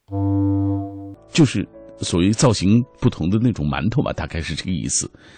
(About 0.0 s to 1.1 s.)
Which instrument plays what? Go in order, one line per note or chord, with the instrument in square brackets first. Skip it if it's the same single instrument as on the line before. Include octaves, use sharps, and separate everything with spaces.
[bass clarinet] G2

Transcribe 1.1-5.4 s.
就是所谓造型不同的那种馒头吧，大概是这个意思。